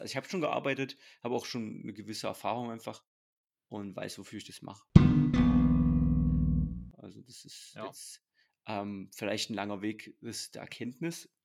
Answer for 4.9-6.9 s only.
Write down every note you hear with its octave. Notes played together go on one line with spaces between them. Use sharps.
D3 D#3 B3
D#1 A#1 B3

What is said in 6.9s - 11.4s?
Also, das ist Ja. jetzt ähm, vielleicht ein langer Weg ist der Erkenntnis.